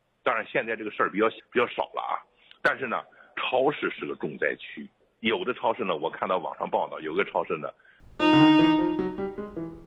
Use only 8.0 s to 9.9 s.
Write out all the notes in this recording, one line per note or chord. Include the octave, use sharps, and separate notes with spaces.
F3 D#4
D3
D#3
E3
F3
F#3
G3
G#3
E3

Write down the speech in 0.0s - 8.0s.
当然现在这个事儿比较比较少了啊，但是呢，超市是个重灾区。有的超市呢，我看到网上报道，有个超市呢，